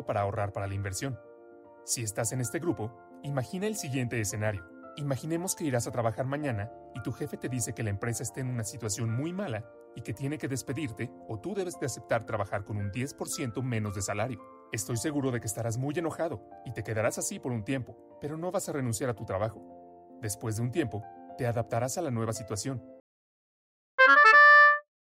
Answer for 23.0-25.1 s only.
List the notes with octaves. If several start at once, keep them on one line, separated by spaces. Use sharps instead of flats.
C5
C#4
D5
A4
D5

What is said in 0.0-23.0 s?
para ahorrar para la inversión. Si estás en este grupo, imagina el siguiente escenario. Imaginemos que irás a trabajar mañana y tu jefe te dice que la empresa está en una situación muy mala y que tiene que despedirte o tú debes de aceptar trabajar con un 10% menos de salario. Estoy seguro de que estarás muy enojado y te quedarás así por un tiempo, pero no vas a renunciar a tu trabajo. Después de un tiempo, te adaptarás a la nueva situación